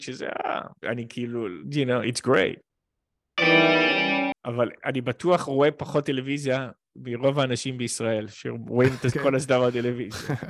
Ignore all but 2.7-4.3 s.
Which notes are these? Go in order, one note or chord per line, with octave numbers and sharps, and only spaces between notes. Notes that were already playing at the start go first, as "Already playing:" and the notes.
E2 D#3 E3 D5 G5
C#4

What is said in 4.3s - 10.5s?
אבל אני בטוח רואה פחות טלוויזיה מרוב האנשים בישראל שרואים את כן. כל הסדרות טלוויזיה.